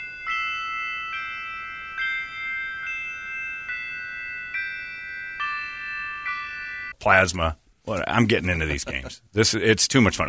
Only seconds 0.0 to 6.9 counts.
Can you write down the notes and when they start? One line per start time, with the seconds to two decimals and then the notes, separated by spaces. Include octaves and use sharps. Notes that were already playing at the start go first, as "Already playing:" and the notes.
Already playing: F#6 C7 E7
0.27 E6 B6 E7 G7
1.13 G6 D7 G7
1.98 G6 C7 G7
2.83 F#6 C7 E7
3.69 F#6 B6 E7
4.54 G6 B6 D7
5.40 D6 A6 E7 G7
6.25 D6 F#6 B6 D7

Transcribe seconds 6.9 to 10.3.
Plasma. What, I'm getting into these games. This it's too much fun.